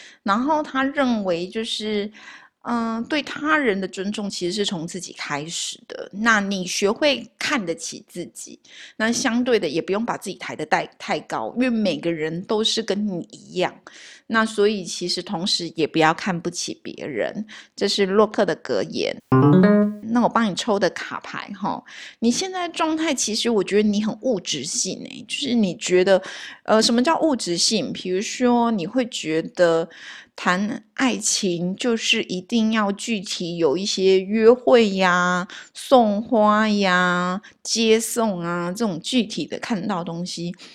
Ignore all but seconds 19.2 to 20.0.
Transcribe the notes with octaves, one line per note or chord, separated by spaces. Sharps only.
C3
D3
F#3
G#3